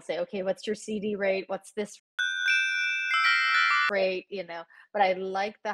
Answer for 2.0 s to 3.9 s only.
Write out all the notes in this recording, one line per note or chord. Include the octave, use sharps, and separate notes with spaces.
F#6 G6
G6 D7 E7
E6 C7
F6 A#6 B6 D7
F#6 A6 A#6
D6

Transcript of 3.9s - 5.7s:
rate? You know, but I like the